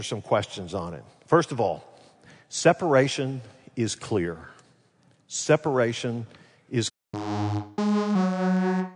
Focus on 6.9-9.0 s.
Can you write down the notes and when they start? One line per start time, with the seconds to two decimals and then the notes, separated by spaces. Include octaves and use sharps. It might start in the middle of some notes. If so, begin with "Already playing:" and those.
7.13 G#2
7.78 G#3
8.15 F#3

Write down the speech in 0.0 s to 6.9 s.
some questions on it. First of all, separation is clear. Separation is